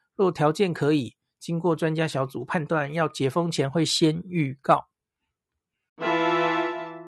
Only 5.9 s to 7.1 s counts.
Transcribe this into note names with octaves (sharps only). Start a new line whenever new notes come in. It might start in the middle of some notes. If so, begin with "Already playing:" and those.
E3 F4 E5 A5